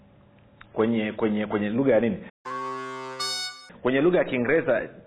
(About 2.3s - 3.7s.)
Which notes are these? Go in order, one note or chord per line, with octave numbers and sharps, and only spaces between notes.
C3 C6 C#6
F#5 D6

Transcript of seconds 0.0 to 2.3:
kwenye kwenye kwenye lugha ya nini?